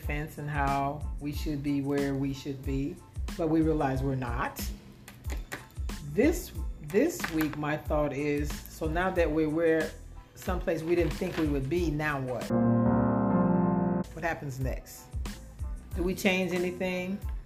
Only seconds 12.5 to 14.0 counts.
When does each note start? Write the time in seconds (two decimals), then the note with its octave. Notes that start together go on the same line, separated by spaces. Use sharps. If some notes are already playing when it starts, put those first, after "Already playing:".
Already playing: C2 A#2 C5
12.85 C2
13.30 F3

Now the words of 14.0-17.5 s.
What happens next? Do we change anything?